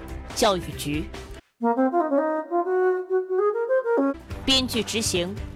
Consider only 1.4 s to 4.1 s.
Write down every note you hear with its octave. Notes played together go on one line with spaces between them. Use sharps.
A#3
C4
F4
D#4
C#4
D#4
F4
F#4
F#4
F#4
G#4
A#4
C5
A#4
C#4